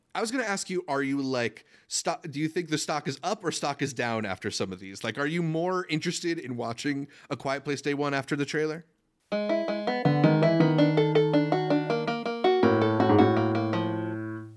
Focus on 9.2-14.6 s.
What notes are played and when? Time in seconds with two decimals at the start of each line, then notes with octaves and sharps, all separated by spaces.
9.32 G#3
9.49 E4
9.68 G#3
9.87 B3
10.05 D3 B3
10.24 D#3 G#3
10.42 E3 E4
10.60 D#3 B3
10.78 D4
10.97 A4
11.15 A4
11.33 D4
11.52 F#4
11.70 D4
11.90 A#3
12.07 A#3
12.26 A#3
12.44 F#4
12.63 A2 A#3
12.81 A4
13.00 A2 F#4
13.09 G#2
13.18 A2 F#4
13.37 A#3
13.55 A#3
13.73 F3